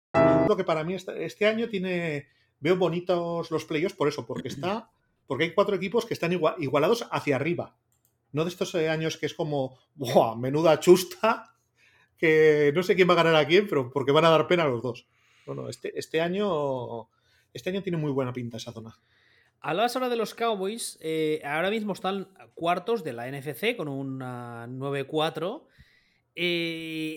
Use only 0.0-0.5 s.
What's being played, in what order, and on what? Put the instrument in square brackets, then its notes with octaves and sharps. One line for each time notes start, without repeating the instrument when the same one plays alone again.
[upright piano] E2 C3 D#3 E5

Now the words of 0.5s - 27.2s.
lo que para mí este, este año tiene. Veo bonitos los playoffs por eso, porque está porque hay cuatro equipos que están igualados hacia arriba. No de estos eh, años que es como, ¡buah! Menuda chusta, que no sé quién va a ganar a quién, pero porque van a dar pena a los dos. Bueno, este, este año. Este año tiene muy buena pinta esa zona. Hablabas ahora de los Cowboys. Eh, ahora mismo están cuartos de la NFC con un 9-4. Eh,